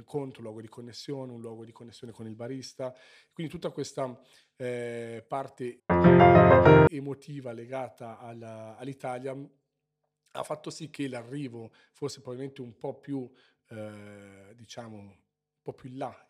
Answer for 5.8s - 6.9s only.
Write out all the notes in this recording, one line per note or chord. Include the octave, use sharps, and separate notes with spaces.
F2
C3 F3
F2 F5
C3 F3 D#5
F2 C5
C3 D#3 A#4